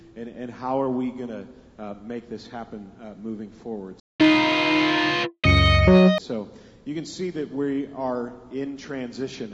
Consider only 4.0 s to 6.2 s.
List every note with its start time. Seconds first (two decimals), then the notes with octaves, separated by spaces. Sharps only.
4.20 D#4 F4 B4
5.45 C#2 F#2 D#5 C#7
5.87 F#3